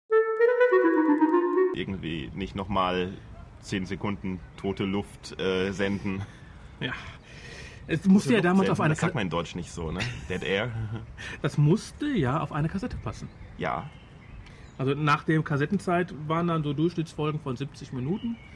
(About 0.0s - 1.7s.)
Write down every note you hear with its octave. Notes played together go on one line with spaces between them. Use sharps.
A4
A#4
B4
B4
F#4
E4
D#4
D4
D#4
F4
F#4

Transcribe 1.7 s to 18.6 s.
irgendwie nicht nochmal 10 Sekunden tote Luft äh, senden. Ja. Es musste ja damals auf eine Das sagt man in Deutsch nicht so, ne? Dead Air. das musste ja auf eine Kassette passen. Ja. Also nach der Kassettenzeit waren dann so Durchschnittsfolgen von 70 Minuten.